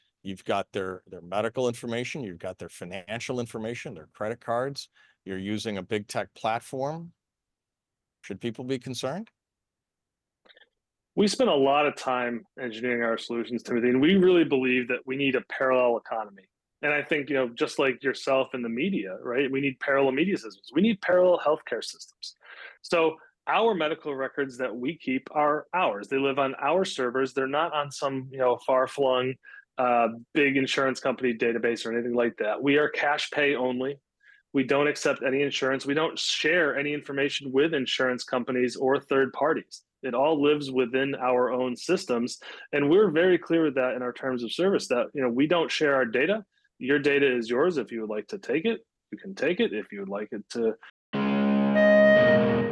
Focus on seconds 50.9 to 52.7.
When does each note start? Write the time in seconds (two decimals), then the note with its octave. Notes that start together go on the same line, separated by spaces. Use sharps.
51.14 G#3 C#4
51.75 D#5
52.16 B2 G#3 A#3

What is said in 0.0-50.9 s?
You've got their their medical information. You've got their financial information, their credit cards. You're using a big tech platform. Should people be concerned? we spend a lot of time engineering our solutions, Timothy, and we really believe that we need a parallel economy. And I think, you know, just like yourself in the media, right? We need parallel media systems. We need parallel healthcare systems. So our medical records that we keep are ours. They live on our servers. They're not on some, you know, far-flung uh, big insurance company database or anything like that. We are cash pay only. We don't accept any insurance. We don't share any information with insurance companies or third parties. It all lives within our own systems, and we're very clear with that in our terms of service. That you know we don't share our data. Your data is yours. If you would like to take it, you can take it. If you would like it to